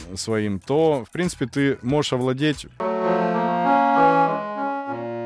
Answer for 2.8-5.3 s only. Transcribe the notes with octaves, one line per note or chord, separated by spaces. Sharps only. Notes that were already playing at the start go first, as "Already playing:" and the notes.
Already playing: F#3 A3
F3
A#3
C#4
E3
G#3
C#4
A#2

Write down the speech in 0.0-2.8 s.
своим, то, в принципе, ты можешь овладеть